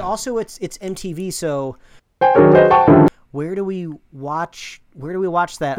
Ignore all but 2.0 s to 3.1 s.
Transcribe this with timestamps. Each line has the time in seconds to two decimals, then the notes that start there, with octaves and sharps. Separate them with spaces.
2.21 C5 G5 G#5
2.35 D#3 F#3 D4 G#4 A#4 C#5
2.52 F#4 G#4 B4 C5 D#5
2.70 C5 F#5 G5 A5 C#6
2.87 D3 D#3 F3 G3 C#4 E4